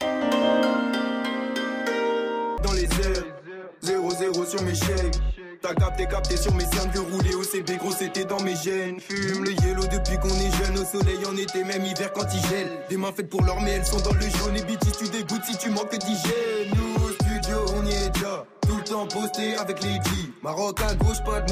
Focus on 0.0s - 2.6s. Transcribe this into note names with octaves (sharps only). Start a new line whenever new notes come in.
C4 D#4 G4
A#3 D4
C5
C4 D#4
F5
G4
C4
G4
A#4